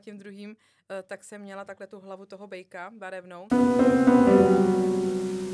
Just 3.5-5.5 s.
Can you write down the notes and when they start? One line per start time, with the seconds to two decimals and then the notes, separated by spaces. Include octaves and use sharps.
3.51 B3
3.79 C4
4.07 B3
4.27 G3
4.36 F#3